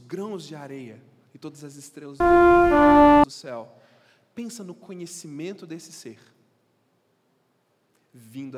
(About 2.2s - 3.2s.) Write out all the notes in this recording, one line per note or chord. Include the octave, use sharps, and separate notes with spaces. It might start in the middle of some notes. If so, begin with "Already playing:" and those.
Already playing: F4
D4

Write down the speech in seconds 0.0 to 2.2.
grãos de areia e todas as estrelas